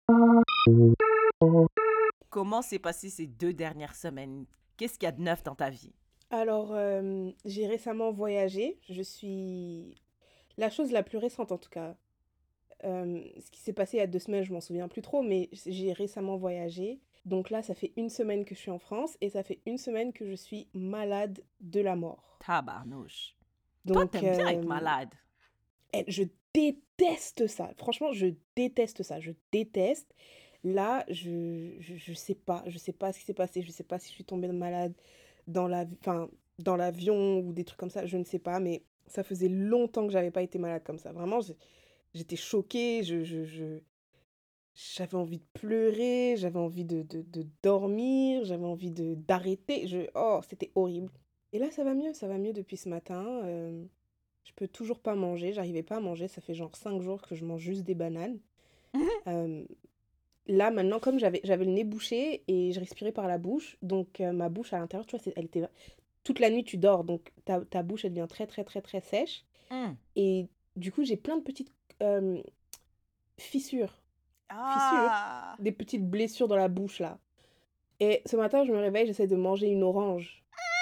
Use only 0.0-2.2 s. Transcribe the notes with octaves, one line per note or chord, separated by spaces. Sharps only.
A#3
D#6
A#2
A4
E3
A4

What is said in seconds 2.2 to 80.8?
comment s'est passé ces deux dernières semaines? Qu'est-ce qu'il y a de neuf dans ta vie? Alors, euh, j'ai récemment voyagé. Je suis... La chose la plus récente, en tout cas. euh, ce qui s'est passé il y a deux semaines, je m'en souviens plus trop, mais j'ai récemment voyagé. Donc là, ça fait une semaine que je suis en France et ça fait une semaine que je suis malade de la mort. Tabarnouche. Toi, Donc, t'aimes bien être euh, malade. Eh, Je déteste ça. Franchement, je déteste ça. Je déteste. Là, je, je, sais pas. Je sais pas ce qui s'est passé. Je sais pas si je suis tombée malade dans la, l'avion ou des trucs comme ça. Je ne sais pas. Mais ça faisait longtemps que j'avais pas été malade comme ça. Vraiment, j'étais choquée. Je, j'avais envie de pleurer. J'avais envie de, dormir. J'avais envie d'arrêter. Oh, c'était horrible. Et là, ça va mieux. Ça va mieux depuis ce matin. Euh, je peux toujours pas manger, j'arrivais pas à manger, ça fait genre 5 jours que je mange juste des bananes. Euh, là maintenant, comme j'avais le nez bouché et je respirais par la bouche, donc euh, ma bouche à l'intérieur, tu vois, elle était... Toute la nuit tu dors, donc ta, ta bouche elle devient très très très très sèche. Hum. Et du coup j'ai plein de petites euh, fissures, Ah! des petites blessures dans la bouche là. Et ce matin je me réveille, j'essaie de manger une orange.